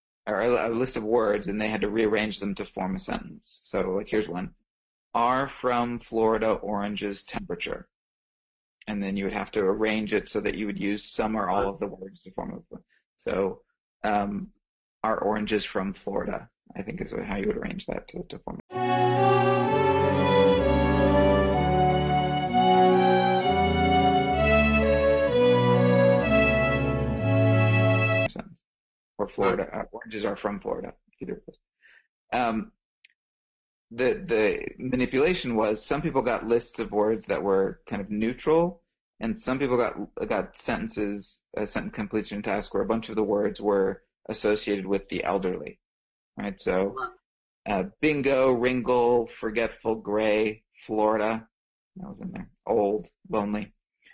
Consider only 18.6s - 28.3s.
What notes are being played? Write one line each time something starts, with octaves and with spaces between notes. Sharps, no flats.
B2 F#3 C#4 F#4
G4
F#2 C#3 G3 D4 A4
B4
C#2 C#3 G3 B3 D4 C#5
D5
D2 D3 F#3 F#5
B2 F#3 C#4 F#5
G5
E2 C#3 G3 F#5
D2 D3 A3 E5
C#5
B2 F#3 B3 D4 B4
C#5
C#2 B2 A3 C#4 E5
A2 F#3 A3 C#4 E5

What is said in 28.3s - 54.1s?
a sentence. Or Florida, uh, oranges are from Florida, Um, the the manipulation was some people got lists of words that were kind of neutral, and some people got got sentences, a sentence completion task where a bunch of the words were associated with the elderly, right? So, uh, bingo, ringle, forgetful, gray, Florida, that was in there, old, lonely,